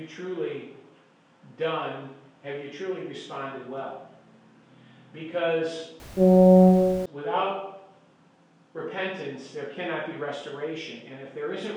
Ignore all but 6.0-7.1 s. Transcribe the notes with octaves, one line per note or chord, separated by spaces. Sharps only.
F#3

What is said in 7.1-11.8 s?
without repentance, there cannot be restoration. And if there isn't